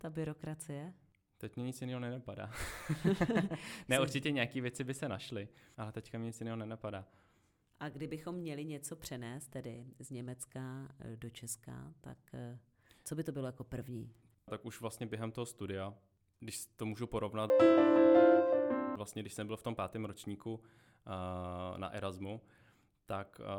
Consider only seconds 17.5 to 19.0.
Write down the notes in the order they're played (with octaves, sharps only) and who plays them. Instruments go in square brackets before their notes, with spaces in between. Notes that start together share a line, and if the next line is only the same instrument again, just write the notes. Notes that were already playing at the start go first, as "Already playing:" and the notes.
Already playing: [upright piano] D4 [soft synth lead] C5
[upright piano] E4
D4
E4
F4
D4
C4